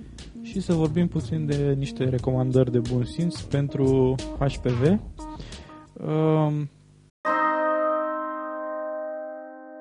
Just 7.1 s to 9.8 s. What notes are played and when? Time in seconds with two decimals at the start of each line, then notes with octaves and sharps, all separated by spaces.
7.25 C4 D#4 C5 D#5